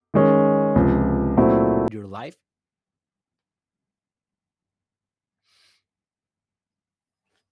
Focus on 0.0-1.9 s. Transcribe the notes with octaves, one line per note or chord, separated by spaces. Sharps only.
D#3 G#3 C#4
C#2 C3 F3
A#2 F#3 A3 C4 E4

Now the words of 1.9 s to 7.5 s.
your life?